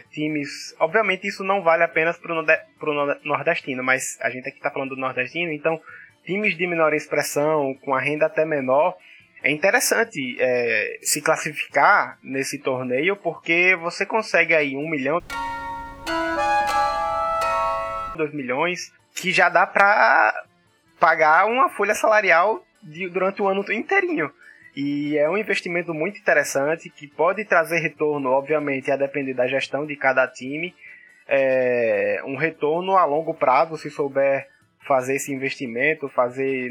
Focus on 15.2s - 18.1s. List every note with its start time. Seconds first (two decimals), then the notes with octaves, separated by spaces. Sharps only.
15.30 C#4 A#5
16.07 E4 F5 B5 F#6
16.37 D5 G#5
16.67 D4 D5 E5 G#5
17.41 C#4 C#5 A#5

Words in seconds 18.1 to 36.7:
dois milhões, que já dá para pagar uma folha salarial de, durante o ano inteirinho. E é um investimento muito interessante que pode trazer retorno, obviamente, a depender da gestão de cada time. É, um retorno a longo prazo, se souber fazer esse investimento, fazer,